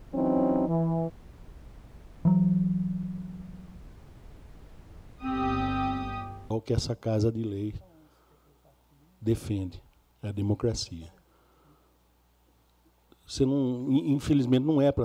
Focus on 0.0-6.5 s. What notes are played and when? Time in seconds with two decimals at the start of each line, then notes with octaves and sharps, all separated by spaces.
0.15 E3 F#3 C4 C#4 D#4
0.68 E3
2.25 E3 F#3
5.23 G1 C4 G4 D#6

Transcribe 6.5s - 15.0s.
o que essa casa de lei defende, é a democracia. Você não, infelizmente não é para